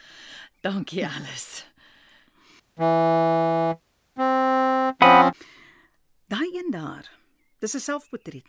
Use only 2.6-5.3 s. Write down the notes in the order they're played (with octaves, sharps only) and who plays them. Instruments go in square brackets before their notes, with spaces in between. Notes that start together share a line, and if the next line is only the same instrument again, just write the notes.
[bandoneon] E3
C4
[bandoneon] F3 C4 C#4 [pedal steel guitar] F#5 B5 D#6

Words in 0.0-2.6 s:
Dankie, Alice.